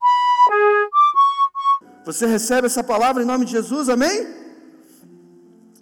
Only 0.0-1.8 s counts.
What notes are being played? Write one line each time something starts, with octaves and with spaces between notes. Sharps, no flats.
B5
G#4
D6
C#6
C#6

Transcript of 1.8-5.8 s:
Você recebe essa palavra em nome de Jesus, amém?